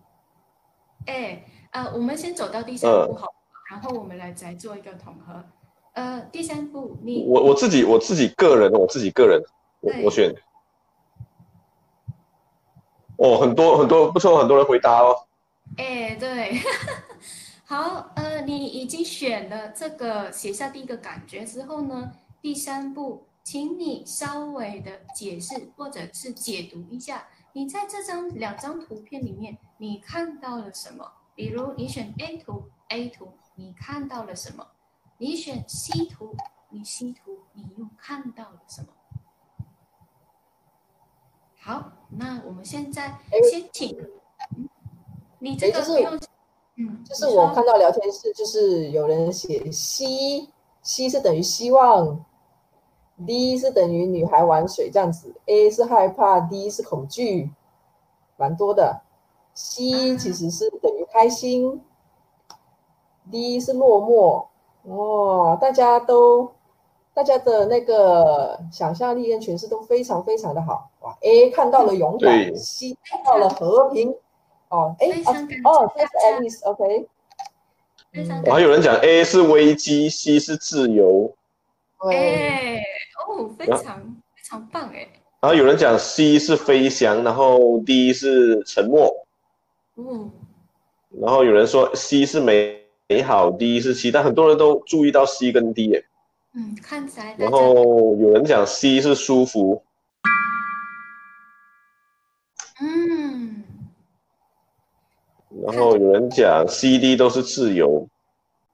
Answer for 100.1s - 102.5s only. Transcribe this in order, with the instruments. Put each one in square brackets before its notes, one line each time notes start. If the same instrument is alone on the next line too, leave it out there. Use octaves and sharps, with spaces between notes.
[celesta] D6 F6 G#6 B6 D7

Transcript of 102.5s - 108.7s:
嗯。然后有人讲 C、D 都是自由。